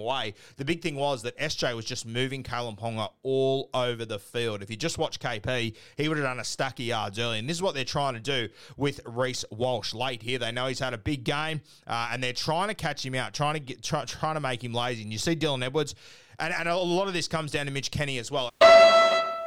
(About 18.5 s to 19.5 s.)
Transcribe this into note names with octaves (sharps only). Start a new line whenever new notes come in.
E5